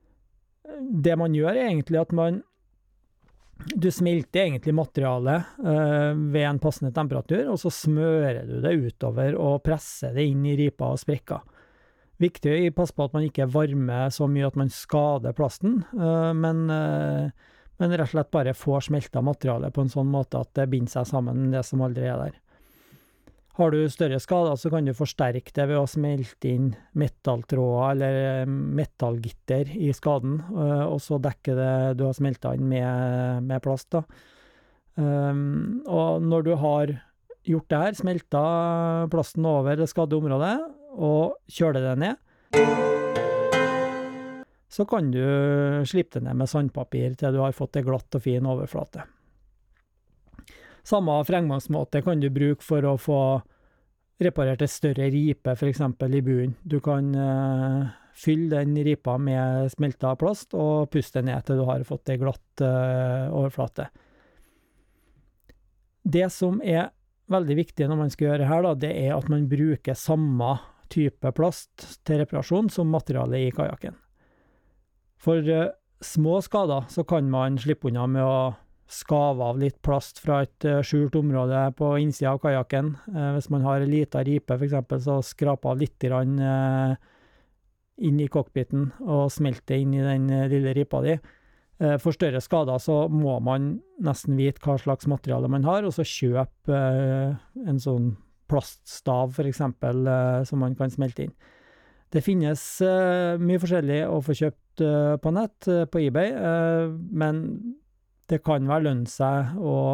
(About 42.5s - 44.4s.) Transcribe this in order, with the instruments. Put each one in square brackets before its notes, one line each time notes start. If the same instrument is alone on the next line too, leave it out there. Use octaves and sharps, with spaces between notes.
[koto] D3 B4 [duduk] A#3
[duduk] C5
[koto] A#2
C4 B4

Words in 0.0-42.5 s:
Det man gjør, er egentlig at man du smelter egentlig materialet ved en passende temperatur, og så smører du det utover og presser det inn i riper og sprekker. Viktig å passe på at man ikke varmer så mye at man skader plasten, men men rett og slett bare får smelta materialet på en sånn måte at det binder seg sammen det som aldri er der. Har du større skader, så kan du forsterke det ved å smelte inn metalltråder eller metallgitter i skaden, og så dekke det du har smelta inn med med plast, da. Og når du har gjort det her, smelta plasten over det skadde området og kjøler det ned,